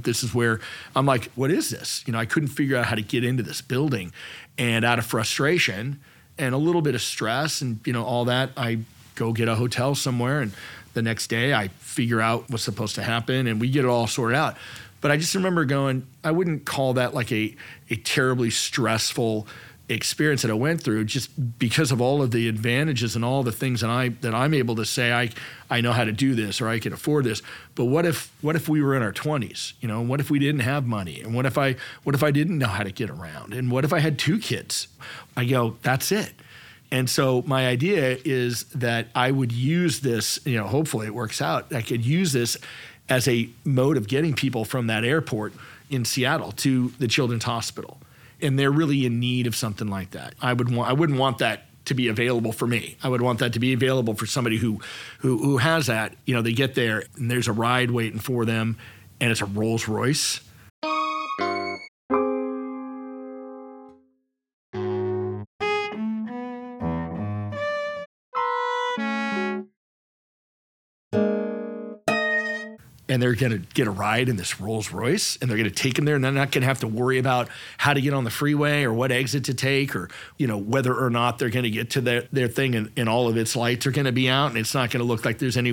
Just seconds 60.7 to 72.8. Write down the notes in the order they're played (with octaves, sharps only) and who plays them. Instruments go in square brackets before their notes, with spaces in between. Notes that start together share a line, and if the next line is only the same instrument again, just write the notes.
[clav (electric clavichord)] D#4 [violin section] C#6 D#6
[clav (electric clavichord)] G2 F4 [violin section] C#7
[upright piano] C4 G#4 C5 D6
[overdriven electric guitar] G#2 [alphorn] F#4
[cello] G#4
A3
B3
E2
G#2
D5
[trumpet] B4 [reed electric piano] A#5 C6 E6
[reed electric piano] A3 [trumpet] C#4
[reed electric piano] G#3 F#4
[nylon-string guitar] G#3 A#3 D4
[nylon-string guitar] A3 [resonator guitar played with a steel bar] D#5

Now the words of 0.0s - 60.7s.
This is where I'm like, what is this? You know, I couldn't figure out how to get into this building. And out of frustration and a little bit of stress and, you know, all that, I go get a hotel somewhere and the next day I figure out what's supposed to happen and we get it all sorted out. But I just remember going, I wouldn't call that like a, a terribly stressful experience that I went through just because of all of the advantages and all the things that I that I'm able to say I I know how to do this or I can afford this. But what if what if we were in our 20s? You know, what if we didn't have money? And what if I what if I didn't know how to get around? And what if I had two kids? I go, that's it. And so my idea is that I would use this, you know, hopefully it works out. I could use this as a mode of getting people from that airport in Seattle to the Children's Hospital. And they're really in need of something like that. I would want I wouldn't want that to be available for me. I would want that to be available for somebody who who who has that. You know, they get there and there's a ride waiting for them and it's a Rolls Royce